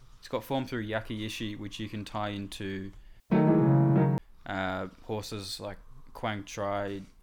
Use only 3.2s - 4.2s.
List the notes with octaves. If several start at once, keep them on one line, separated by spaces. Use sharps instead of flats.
D#3 F#3 A3
E3 G#3
C#3
D#3 F#3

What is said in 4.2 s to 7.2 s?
uh, horses like Quang Tri